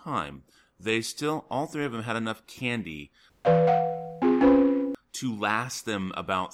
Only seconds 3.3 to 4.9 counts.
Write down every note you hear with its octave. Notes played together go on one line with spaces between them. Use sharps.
E3 B4 D5 F5
F5 F#5
C4 F4 G#4
C#4 F4 B4 C5 B5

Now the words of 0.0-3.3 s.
time, they still, all three of them had enough candy